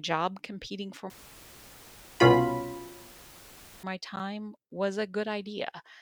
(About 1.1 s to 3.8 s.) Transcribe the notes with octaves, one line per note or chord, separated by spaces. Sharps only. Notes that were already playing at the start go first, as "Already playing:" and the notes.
C2 B2 C#4 F4 B5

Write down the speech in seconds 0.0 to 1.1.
job competing for